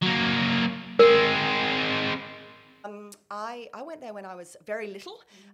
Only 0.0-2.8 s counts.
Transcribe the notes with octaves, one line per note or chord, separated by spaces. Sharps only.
F#3 A#3
G#3 C4 A#4